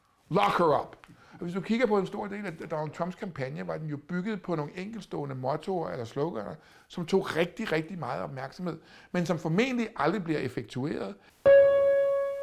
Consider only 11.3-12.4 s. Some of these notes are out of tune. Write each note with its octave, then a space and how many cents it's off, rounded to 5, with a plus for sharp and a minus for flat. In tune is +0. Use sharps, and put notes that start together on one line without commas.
C#5 +0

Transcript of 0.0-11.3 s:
Lock her up. Og hvis du kigger på en stor del af Donald Trumps kampagne, var den jo bygget på nogle enkelstående mottoer eller sloganer, som tog rigtig, rigtig meget opmærksomhed, men som formentlig aldrig bliver effektueret